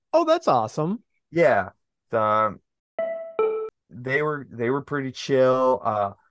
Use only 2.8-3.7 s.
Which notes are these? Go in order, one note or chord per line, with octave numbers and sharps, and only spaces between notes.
E5
A4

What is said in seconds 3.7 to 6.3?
they were they were pretty chill. Uh